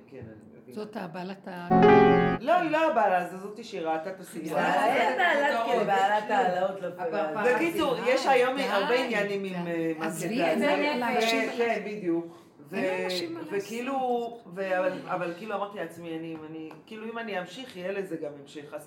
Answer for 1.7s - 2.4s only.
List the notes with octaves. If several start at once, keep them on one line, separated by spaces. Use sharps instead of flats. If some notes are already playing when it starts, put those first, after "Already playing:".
Already playing: C3 F3 A3 C#4 F#4
G#4
G4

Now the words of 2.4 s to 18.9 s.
לא, היא לא הבעלה, זו זאתי שראתה את. אין בעלת כאילו, בעלת העלאות לא בקיצור, יש היום הרבה עניינים עם אה, מה עזבי קטע את זה הזה. לאנשים ו- כן, בדיוק. וכאילו, אבל- כאילו אמרתי לעצמי, אני, אני, כאילו אם אני אמשיך, יהיה לזה גם המשך, אז